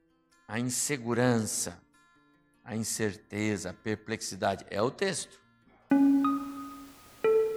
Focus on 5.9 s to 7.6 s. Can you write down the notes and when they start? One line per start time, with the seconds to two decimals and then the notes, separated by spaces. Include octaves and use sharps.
5.91 C#4
6.25 D#6
7.24 A4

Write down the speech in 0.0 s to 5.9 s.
a insegurança, a incerteza, a perplexidade é o texto,